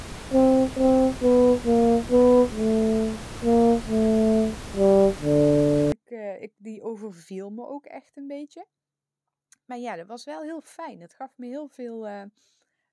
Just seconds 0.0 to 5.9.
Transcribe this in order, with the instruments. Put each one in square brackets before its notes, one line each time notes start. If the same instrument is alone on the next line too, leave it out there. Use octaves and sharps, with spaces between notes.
[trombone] C4
C4
B3
A#3
B3
A3
A#3
A3
G3
D3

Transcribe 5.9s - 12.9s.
Ik, uh, ik, die overviel me ook echt een beetje. Maar ja, dat was wel heel fijn. Het gaf me heel veel uh,